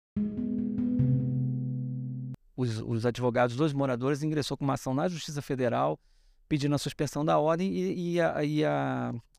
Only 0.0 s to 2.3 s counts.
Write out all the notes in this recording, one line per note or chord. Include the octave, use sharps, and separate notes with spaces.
G#3
B3
B3
B3
C3
C3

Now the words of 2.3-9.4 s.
os, os advogados dos moradores, ingressou com uma ação na Justiça Federal pedindo a suspensão da ordem e, e, a, e a,